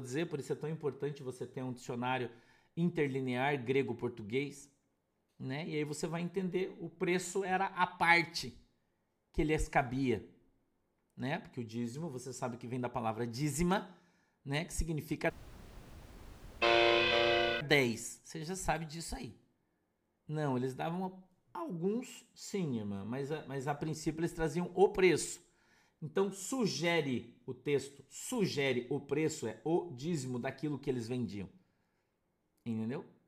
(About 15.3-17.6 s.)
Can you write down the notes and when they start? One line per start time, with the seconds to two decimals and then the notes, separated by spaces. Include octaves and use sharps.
16.62 A#2 B4 C5
17.11 A#2